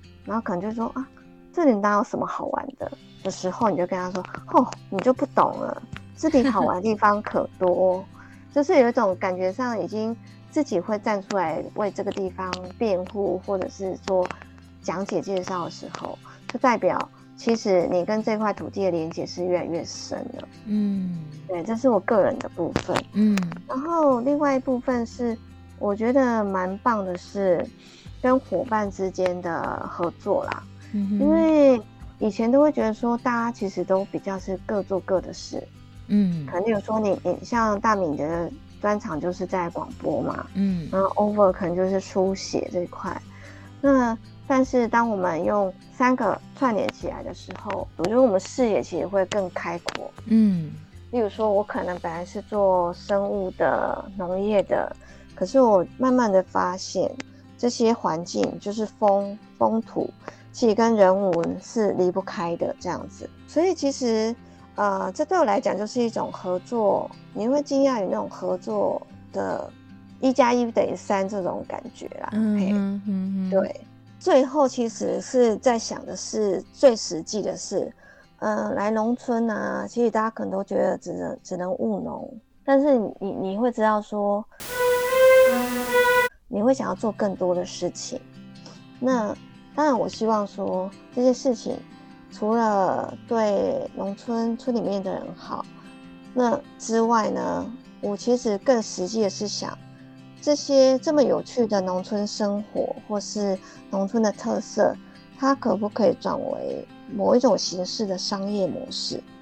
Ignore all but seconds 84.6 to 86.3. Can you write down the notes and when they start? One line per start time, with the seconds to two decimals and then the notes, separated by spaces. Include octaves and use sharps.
84.72 B4
85.10 C5
85.51 B3
85.88 B4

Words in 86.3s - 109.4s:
你会想要做更多的事情。那当然，我希望说这些事情除了对农村村里面的人好。那之外呢，我其实更实际的是想，这些这么有趣的农村生活，或是农村的特色，它可不可以转为某一种形式的商业模式？